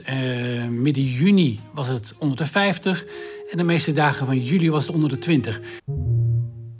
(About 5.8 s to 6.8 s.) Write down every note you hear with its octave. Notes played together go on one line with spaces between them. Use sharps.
C#3
E2
A#2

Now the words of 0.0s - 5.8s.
Uh, midden juni was het onder de 50. En de meeste dagen van juli was het onder de 20.